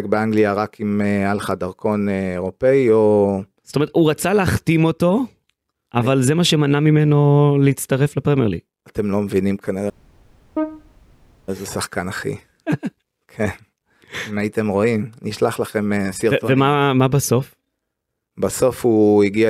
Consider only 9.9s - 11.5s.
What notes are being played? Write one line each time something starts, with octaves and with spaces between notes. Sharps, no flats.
D#4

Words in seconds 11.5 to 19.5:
איזה שחקן אחי. כן, אם הייתם רואים, נשלח לכם אה, סרטון. ומה מה בסוף? בסוף הוא הגיע